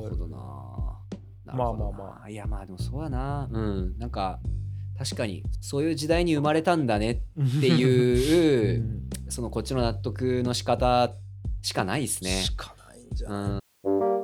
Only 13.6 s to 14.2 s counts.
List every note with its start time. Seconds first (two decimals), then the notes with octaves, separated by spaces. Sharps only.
13.85 G2
14.00 G3 A#3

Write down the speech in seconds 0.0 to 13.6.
なるほどな。まあまあまあ。いやまあでもそうやな。うん。なんか確かにそういう時代に生まれたんだねっていう、うん、 そのこっちの納得の仕方しかないですね。しかないんじゃないかな。